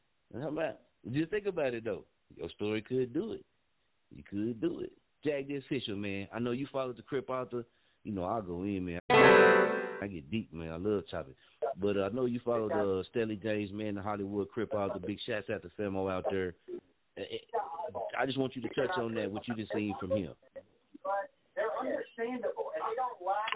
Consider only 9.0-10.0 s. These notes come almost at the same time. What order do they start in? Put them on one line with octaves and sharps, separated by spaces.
B3 A3 C4 G3 F#3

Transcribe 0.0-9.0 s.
I'm talking about. Just think about it though. Your story could do it. You could do it. Jack the official, man. I know you followed the Crip author. You know, I'll go in, man.